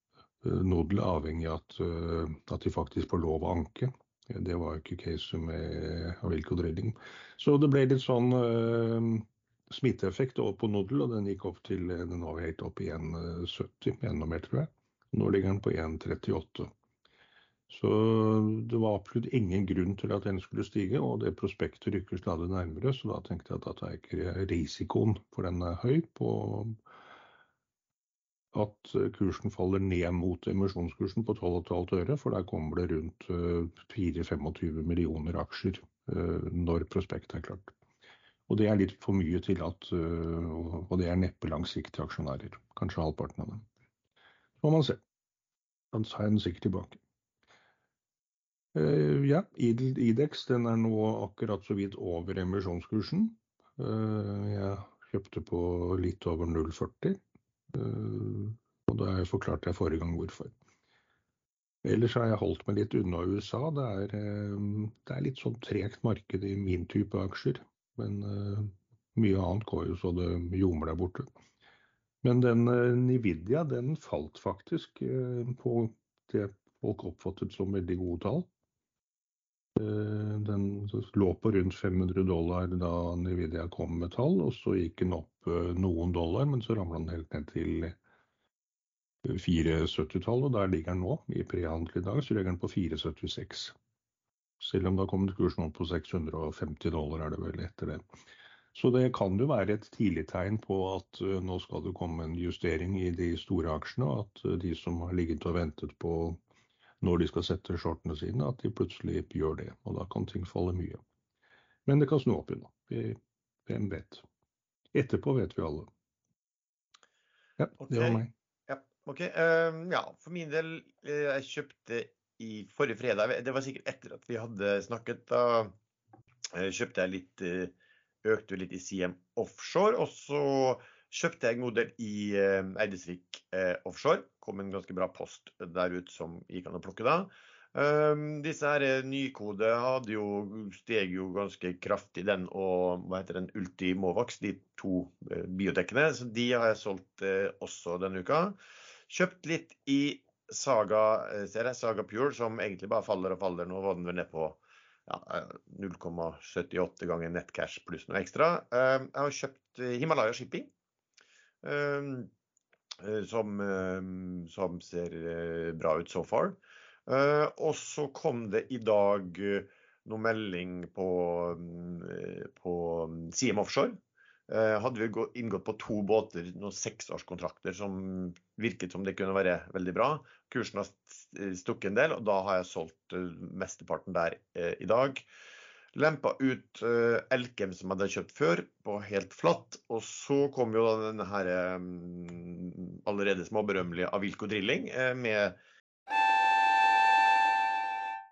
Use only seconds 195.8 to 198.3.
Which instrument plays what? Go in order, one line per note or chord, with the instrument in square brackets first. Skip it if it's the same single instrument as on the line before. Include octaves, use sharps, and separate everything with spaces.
[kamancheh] G5 A5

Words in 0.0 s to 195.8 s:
Nodel er avhengig av at, at, de faktisk får lov å anke. Det var jo ikke caset med Avilko Drilling. Så det ble litt sånn smitteeffekt over på Nodel, og den gikk opp til Den var helt opp i 1,70, enda mer, tror jeg. Nå ligger den på 1,38. Så det var absolutt ingen grunn til at den skulle stige, og det prospektet rykker stadig nærmere. Så da tenkte jeg at da er ikke risikoen for den er høy på at kursen faller ned mot emisjonskursen på 12,5 øre, for der kommer det rundt 4-25 eh, millioner aksjer eh, når prospektet er klart. Og det er litt for mye til at eh, Og det er neppe langsiktige aksjonærer. Kanskje halvparten av dem. Så må man se. Da tar jeg den sikkert tilbake. Uh, ja, Idex den er nå akkurat så vidt over emisjonskursen. Uh, jeg kjøpte på litt over 0,40. Uh, og da forklarte jeg forrige gang hvorfor. Ellers har jeg holdt meg litt unna USA. Det er, det er litt sånn tregt marked i min type aksjer. Men mye annet går jo så det ljomer der borte. Men den Nvidia den falt faktisk på det folk oppfattet som veldig gode tall. Eh, den lå på rundt 500 dollar da Nvidia kom med tall, og så gikk den opp eh, noen dollar, men så ramla den helt ned til 470-tallet, og der ligger den nå. I prehandel i dag så ligger den på 476. Selv om det har kommet kursen opp på 650 dollar, er det vel etter det. Så det kan jo være et tidlig tegn på at eh, nå skal det komme en justering i de store aksjene, og at de som har ligget og ventet på når de skal sette shortene sine, at de plutselig gjør det. Og da kan ting falle mye. Men det kan snu opp igjen. Hvem vet. Etterpå vet vi alle. Ja, okay. det var meg. Ja, ok. um, ja, for min del, uh, jeg kjøpte i forrige fredag, det var sikkert etter at vi hadde snakket, da uh, kjøpte jeg litt Økte litt i CM offshore. Og så kjøpte jeg en god del i Eidesvik offshore kom en ganske bra post der ute som gikk an å plukke da. Um, disse her eh, Nykode hadde jo, steg jo ganske kraftig, den og hva heter den, Ultimovax, de to biotekene. Så de har jeg solgt også denne uka. Kjøpt litt i Saga, ser jeg, Saga Pure, som egentlig bare faller og faller. Nå var den vel ned på ja, 0,78 ganger nettcash pluss noe ekstra. Um, jeg har kjøpt Himalaya Shipping. Um, Eh, som, eh, som, ser eh, bra ut so far. Og så kom det i dag noe melding på, på CM Offshore. Hadde vi inngått på to båter, noen seksårskontrakter som virket som det kunne være veldig bra. Kursen har stukket en del, og da har jeg solgt mesteparten der i dag. Lempa ut uh, Elkem som jeg hadde kjøpt før, på helt flatt. Og så kom jo da denne her um, allerede småberømmelige Avilco Drilling uh, med